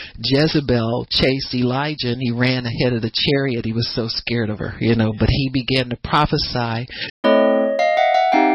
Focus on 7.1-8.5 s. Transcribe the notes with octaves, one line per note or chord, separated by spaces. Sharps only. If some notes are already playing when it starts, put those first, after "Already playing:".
A3 C4 E4 A4 C#5 D#5
D#5 F5
E5 F#5
E5 F#5
C4 D#4 G4 F5 G5